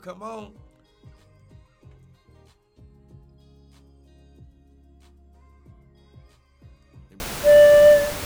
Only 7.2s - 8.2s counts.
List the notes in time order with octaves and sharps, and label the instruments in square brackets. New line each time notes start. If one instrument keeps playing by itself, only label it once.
[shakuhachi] D5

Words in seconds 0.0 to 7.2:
come on. And